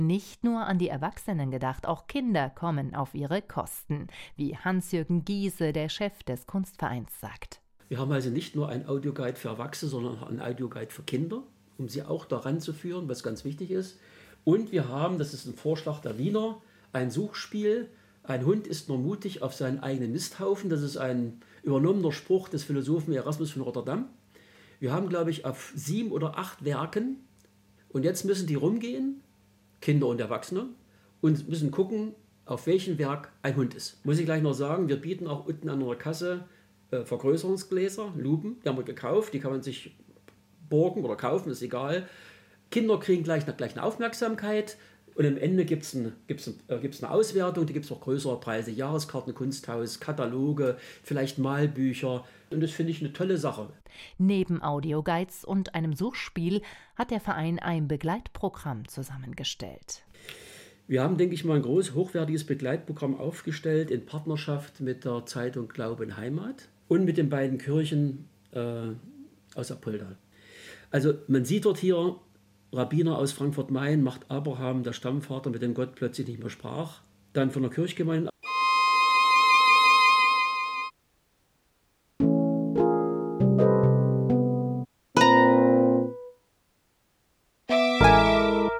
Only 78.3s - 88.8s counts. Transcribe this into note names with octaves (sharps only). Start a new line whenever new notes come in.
C6 D#6
E3 A3 C#4
F4 G#4 A#4
C3 G3
G4 A4 B4 C5 D#5
C3
B3
A#2 C4 B4 A#5
B3 E5 D6
A1 G#3 E4 A4 A#4 G#5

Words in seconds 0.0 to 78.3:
nicht nur an die Erwachsenen gedacht, auch Kinder kommen auf ihre Kosten, wie Hans-Jürgen Giese, der Chef des Kunstvereins, sagt. Wir haben also nicht nur ein Audioguide für Erwachsene, sondern auch ein Audioguide für Kinder, um sie auch daran zu führen, was ganz wichtig ist. Und wir haben, das ist ein Vorschlag der Wiener, ein Suchspiel, ein Hund ist nur mutig auf seinen eigenen Misthaufen. Das ist ein übernommener Spruch des Philosophen Erasmus von Rotterdam. Wir haben, glaube ich, auf sieben oder acht Werken und jetzt müssen die rumgehen, Kinder und Erwachsene, und müssen gucken, auf welchem Werk ein Hund ist. Muss ich gleich noch sagen, wir bieten auch unten an der Kasse äh, Vergrößerungsgläser, Lupen, die haben wir gekauft, die kann man sich borgen oder kaufen, ist egal. Kinder kriegen gleich, gleich eine Aufmerksamkeit, Und am Ende gibt es ein, gibt's ein, äh, gibt's eine Auswertung, die gibt es auch größere Preise, Jahreskarten, Kunsthaus, Kataloge, vielleicht Malbücher. Und das finde ich eine tolle Sache. Neben Audioguides und einem Suchspiel hat der Verein ein Begleitprogramm zusammengestellt. Wir haben, denke ich mal, ein groß, hochwertiges Begleitprogramm aufgestellt in Partnerschaft mit der Zeitung Glaube und Heimat und mit den beiden Kirchen äh, aus Apolda. Also man sieht dort hier Rabbiner aus Frankfurt-Main macht Abraham, der Stammvater, mit dem Gott plötzlich nicht mehr sprach. Dann von der Kirchgemeinde